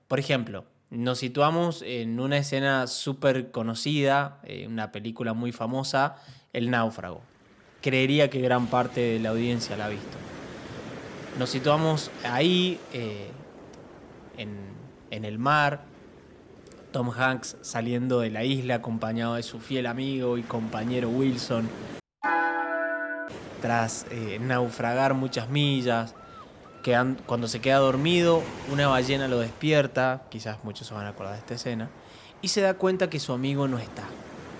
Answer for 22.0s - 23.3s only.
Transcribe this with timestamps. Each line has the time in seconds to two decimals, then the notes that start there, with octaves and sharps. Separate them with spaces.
22.24 D4 E4 B4 G#5
22.64 E5